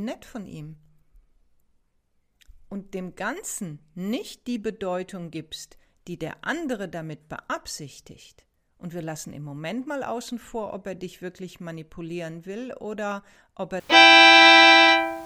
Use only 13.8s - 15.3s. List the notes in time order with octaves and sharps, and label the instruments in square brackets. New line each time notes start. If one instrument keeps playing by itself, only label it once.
[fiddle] E4 G5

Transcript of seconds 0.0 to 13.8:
nett von ihm und dem Ganzen nicht die Bedeutung gibst, die der andere damit beabsichtigt, Und wir lassen im Moment mal außen vor, ob er dich wirklich manipulieren will oder ob er